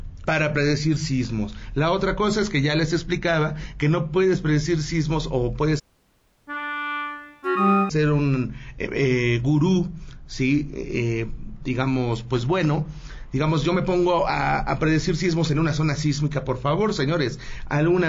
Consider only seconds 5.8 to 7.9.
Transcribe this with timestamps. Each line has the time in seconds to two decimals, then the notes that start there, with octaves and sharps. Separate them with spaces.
6.49 D4
7.44 C#4 F#4
7.57 G3 D#6